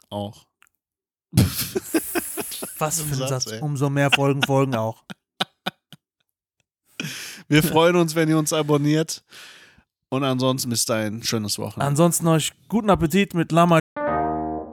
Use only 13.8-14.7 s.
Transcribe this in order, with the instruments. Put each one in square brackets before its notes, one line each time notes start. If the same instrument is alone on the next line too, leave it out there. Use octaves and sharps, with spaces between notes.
[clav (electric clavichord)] D4
D#2 D#4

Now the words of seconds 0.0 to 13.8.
auch. Was für ein Satz, Satz. Umso mehr Folgen folgen auch. Wir freuen uns, wenn ihr uns abonniert. Und ansonsten bis dahin, schönes Wochenende. Ansonsten euch guten Appetit mit Lama